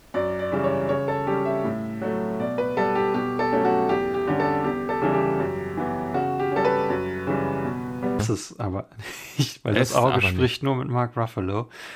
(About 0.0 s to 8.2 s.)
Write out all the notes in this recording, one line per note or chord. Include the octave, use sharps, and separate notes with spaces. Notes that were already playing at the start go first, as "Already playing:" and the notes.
F#2 D5
D5
C#3 E3 G3
C#5
C#3 C#5
A4
G3 C#4 G4
E5
A2
F#3 A3
B2 D5
B4
G3 B3 A4
G4
B2 G4
A4
F#3 A3 C#4
F#4
E2 G4
G4
D3 G3 C#4
A4
E2 G4
A4
C#3 E3 G3
G4
F#2
E3 B3
C#3 F#4
G4
G3 C#4 A4
B4
F#2
C#3 E3 G3
B2
G3 B3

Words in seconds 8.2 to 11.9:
ist es aber nicht, weil es das Auge spricht nicht. nur mit Mark Ruffalo.